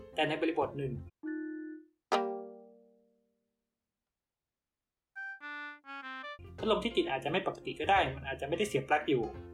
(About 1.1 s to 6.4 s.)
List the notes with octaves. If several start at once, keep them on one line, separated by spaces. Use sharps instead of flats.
D#4 F4 F#6 A6
G3 A#3 G4
G5
D4
C#4
C4
D5